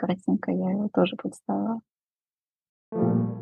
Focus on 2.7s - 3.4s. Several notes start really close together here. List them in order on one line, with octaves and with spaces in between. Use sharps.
A3 F3 G3 A#2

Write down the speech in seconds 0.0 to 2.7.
картинка, я её тоже представила.